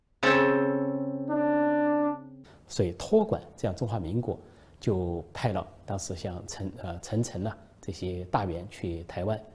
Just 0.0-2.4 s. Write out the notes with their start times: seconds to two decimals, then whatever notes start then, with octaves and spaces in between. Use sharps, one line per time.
0.23 C#3 C4 A4
1.30 D4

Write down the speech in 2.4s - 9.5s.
所以托管这样中华民国就派了当时像陈呃陈诚呐这些大员去台湾。